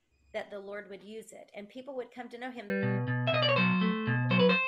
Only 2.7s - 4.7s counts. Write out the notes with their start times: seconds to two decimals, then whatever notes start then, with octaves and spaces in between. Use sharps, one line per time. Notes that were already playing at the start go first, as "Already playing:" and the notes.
Already playing: G3 B4
2.83 B2
3.08 B2
3.27 E5
3.33 B2 D#5
3.42 D5
3.49 C#5
3.56 F#3 C5
3.81 A3
4.07 B2
4.31 F#3 C5
4.40 B4
4.49 C5